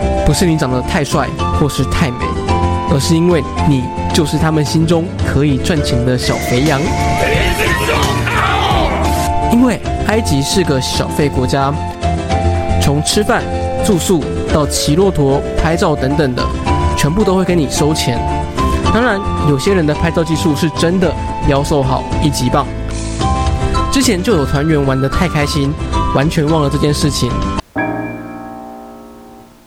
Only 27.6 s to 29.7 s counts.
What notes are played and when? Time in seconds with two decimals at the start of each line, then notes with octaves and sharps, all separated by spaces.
27.76 A#1 D#4 G#6 D7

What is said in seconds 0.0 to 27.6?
不是你长得太帅或是太美，而是因为你就是他们心中可以赚钱的小肥羊。因为埃及是个小费国家，从吃饭、住宿到骑骆驼、拍照等等的，全部都会给你收钱。当然，有些人的拍照技术是真的腰瘦好一级棒。之前就有团员玩得太开心，完全忘了这件事情。